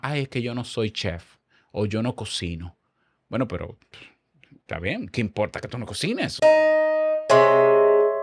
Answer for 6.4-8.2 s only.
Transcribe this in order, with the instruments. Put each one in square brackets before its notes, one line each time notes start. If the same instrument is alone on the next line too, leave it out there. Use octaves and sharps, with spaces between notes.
[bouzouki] D#4 [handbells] D#5
[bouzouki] C3 G#3 [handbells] C#5 E5 C6